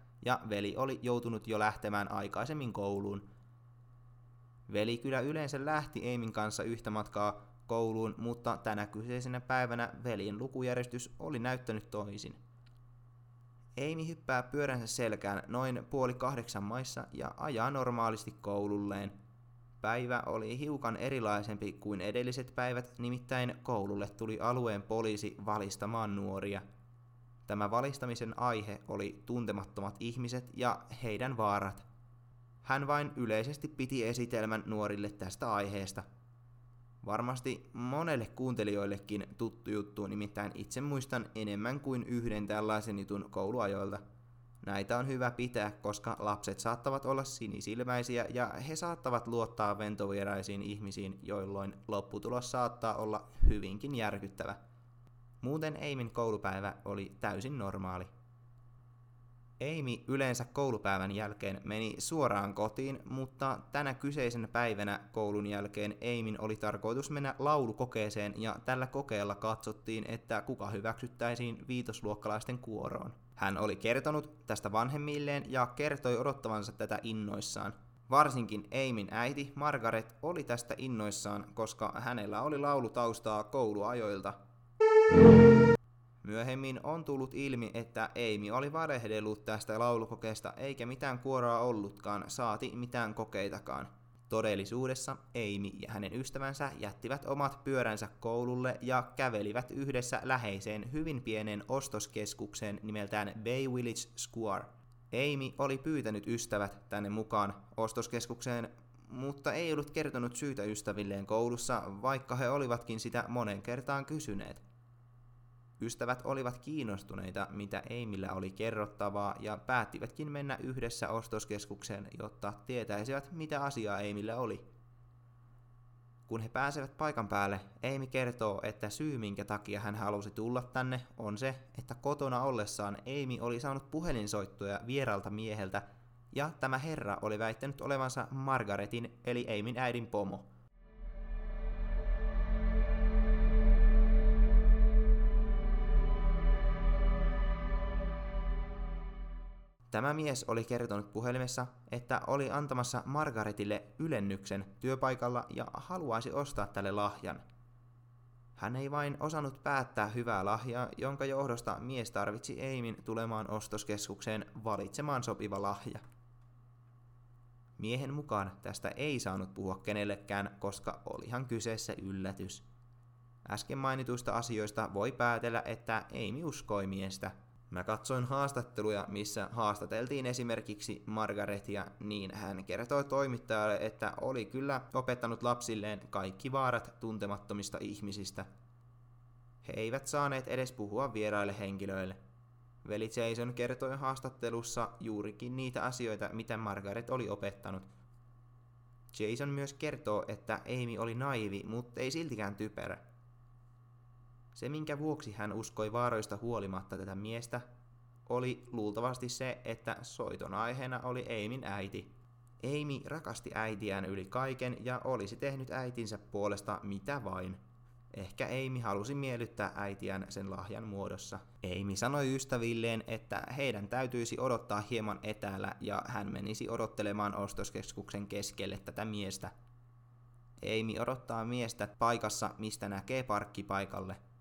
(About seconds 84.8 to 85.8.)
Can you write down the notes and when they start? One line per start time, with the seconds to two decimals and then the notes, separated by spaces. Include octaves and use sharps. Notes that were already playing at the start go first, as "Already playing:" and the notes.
Already playing: A4
85.08 F2 C3 D#3 A3 A#4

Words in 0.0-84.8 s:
ja veli oli joutunut jo lähtemään aikaisemmin kouluun. Veli kyllä yleensä lähti Eimin kanssa yhtä matkaa kouluun, mutta tänä kyseisenä päivänä velin lukujärjestys oli näyttänyt toisin. Eimi hyppää pyöränsä selkään noin puoli kahdeksan maissa ja ajaa normaalisti koululleen– Päivä oli hiukan erilaisempi kuin edelliset päivät, nimittäin koululle tuli alueen poliisi valistamaan nuoria. Tämä valistamisen aihe oli tuntemattomat ihmiset ja heidän vaarat. Hän vain yleisesti piti esitelmän nuorille tästä aiheesta. Varmasti monelle kuuntelijoillekin tuttu juttu, nimittäin itse muistan enemmän kuin yhden tällaisen jutun kouluajoilta– Näitä on hyvä pitää, koska lapset saattavat olla sinisilmäisiä ja he saattavat luottaa ventovieraisiin ihmisiin, jolloin lopputulos saattaa olla hyvinkin järkyttävä. Muuten Eimin koulupäivä oli täysin normaali. Amy yleensä koulupäivän jälkeen meni suoraan kotiin, mutta tänä kyseisenä päivänä koulun jälkeen Eimin oli tarkoitus mennä laulukokeeseen ja tällä kokeella katsottiin, että kuka hyväksyttäisiin viitosluokkalaisten kuoroon. Hän oli kertonut tästä vanhemmilleen ja kertoi odottavansa tätä innoissaan. Varsinkin Eimin äiti Margaret oli tästä innoissaan, koska hänellä oli laulutaustaa kouluajoilta